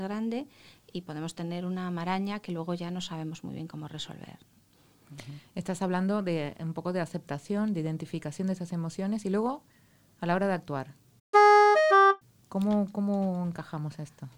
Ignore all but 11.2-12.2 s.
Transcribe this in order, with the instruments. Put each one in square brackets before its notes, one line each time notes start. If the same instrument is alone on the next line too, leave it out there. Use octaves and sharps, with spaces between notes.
[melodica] G#4
D#5
G4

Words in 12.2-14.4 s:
¿Cómo, ¿Cómo encajamos esto?